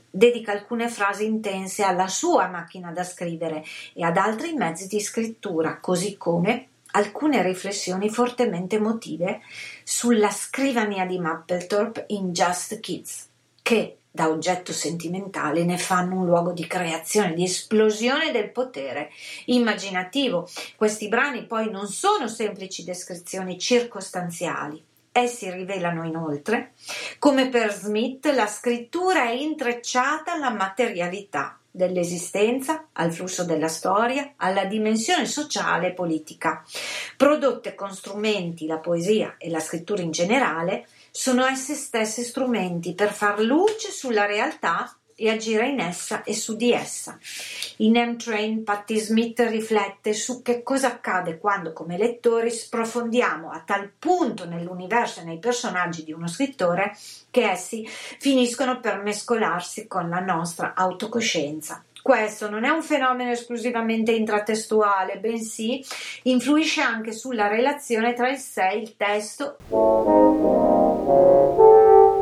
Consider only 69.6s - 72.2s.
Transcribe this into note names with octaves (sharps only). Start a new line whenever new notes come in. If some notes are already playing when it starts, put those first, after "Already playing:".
F#2 A2 A3
G#2 C4 D#4
B1 A#2 G3 A#3 C4 D#4
G#1 C#3 F3 F#3
G4 A4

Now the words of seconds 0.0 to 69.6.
dedica alcune frasi intense alla sua macchina da scrivere e ad altri mezzi di scrittura, così come alcune riflessioni fortemente emotive sulla scrivania di Mapplethorpe in Just Kids, che da oggetto sentimentale ne fanno un luogo di creazione, di esplosione del potere immaginativo. Questi brani poi non sono semplici descrizioni circostanziali. Essi rivelano inoltre come per Smith la scrittura è intrecciata alla materialità dell'esistenza, al flusso della storia, alla dimensione sociale e politica. Prodotte con strumenti, la poesia e la scrittura in generale, sono esse stesse strumenti per far luce sulla realtà e agire in essa e su di essa. In M-Train Patti Smith riflette su che cosa accade quando come lettori sprofondiamo a tal punto nell'universo e nei personaggi di uno scrittore che essi finiscono per mescolarsi con la nostra autocoscienza. Questo non è un fenomeno esclusivamente intratestuale, bensì influisce anche sulla relazione tra il sé, il testo